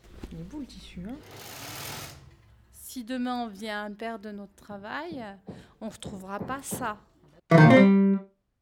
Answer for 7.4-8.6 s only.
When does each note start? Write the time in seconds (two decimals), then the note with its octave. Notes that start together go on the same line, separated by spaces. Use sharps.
7.51 E3
7.58 D#3
7.64 A#2
7.70 C4
7.77 G3